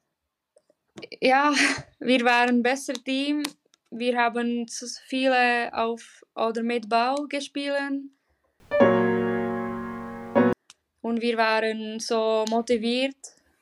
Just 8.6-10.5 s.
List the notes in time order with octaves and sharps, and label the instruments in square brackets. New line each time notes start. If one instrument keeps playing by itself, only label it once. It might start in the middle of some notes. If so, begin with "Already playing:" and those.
[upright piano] D5
A#2 F#3 A#3 C#5
A#2 F#3 B3 C#5